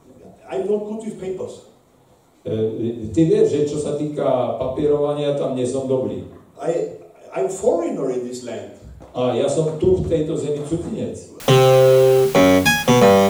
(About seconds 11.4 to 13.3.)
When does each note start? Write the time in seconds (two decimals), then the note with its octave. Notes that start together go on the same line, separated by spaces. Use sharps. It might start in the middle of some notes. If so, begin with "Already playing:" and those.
11.48 C3
12.35 F#2
12.66 G#5
12.88 B2
13.02 G2